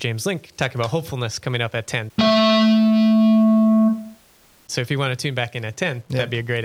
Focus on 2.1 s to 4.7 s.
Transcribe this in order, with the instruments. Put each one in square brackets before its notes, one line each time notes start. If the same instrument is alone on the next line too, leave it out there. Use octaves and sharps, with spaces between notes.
[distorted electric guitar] A3 E5